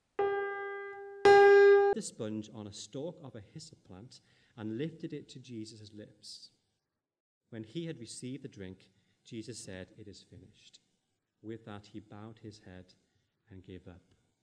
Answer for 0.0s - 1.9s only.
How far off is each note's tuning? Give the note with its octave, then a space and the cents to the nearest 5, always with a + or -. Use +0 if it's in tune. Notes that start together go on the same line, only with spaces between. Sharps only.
G4 +30
G4 +40